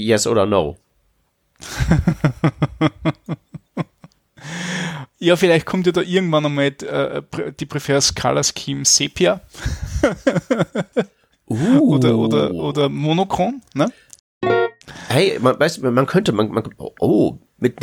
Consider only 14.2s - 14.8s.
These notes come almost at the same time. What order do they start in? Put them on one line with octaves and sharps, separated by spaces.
F#4 F5 A#4